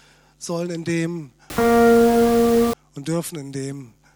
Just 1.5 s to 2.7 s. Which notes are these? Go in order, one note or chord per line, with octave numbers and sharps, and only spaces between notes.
A#3